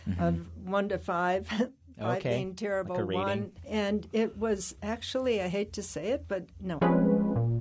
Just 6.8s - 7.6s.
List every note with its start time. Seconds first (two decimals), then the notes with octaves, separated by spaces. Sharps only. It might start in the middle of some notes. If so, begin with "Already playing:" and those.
6.81 F3 G3 G#3 C4 C#4 B4
7.36 A#2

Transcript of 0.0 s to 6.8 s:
of one to five. Mm-hmm. Okay, being terrible, like one, and it was actually—I hate to say it, but no,